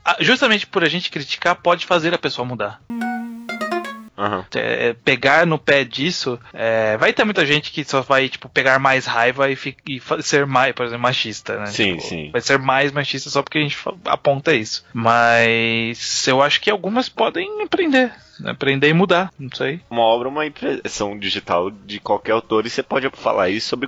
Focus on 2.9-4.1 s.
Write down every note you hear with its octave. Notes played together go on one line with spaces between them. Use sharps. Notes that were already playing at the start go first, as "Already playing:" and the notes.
Already playing: A#3
F#5
A3 F5
D#5
F4
C#5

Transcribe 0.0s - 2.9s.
justamente por a gente criticar, pode fazer a pessoa mudar.